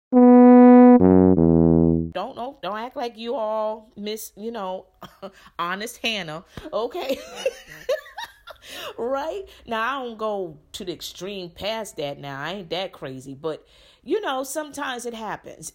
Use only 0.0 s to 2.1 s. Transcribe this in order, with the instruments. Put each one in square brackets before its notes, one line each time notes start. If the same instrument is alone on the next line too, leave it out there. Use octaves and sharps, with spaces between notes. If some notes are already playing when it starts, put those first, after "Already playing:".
[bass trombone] B3
F#2
E2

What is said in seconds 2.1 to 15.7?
Don't know don't act like like you all miss, you know, honest Hannah, okay? right? Now I don't go to the extreme past that now. I ain't that crazy, but you know, sometimes it happens.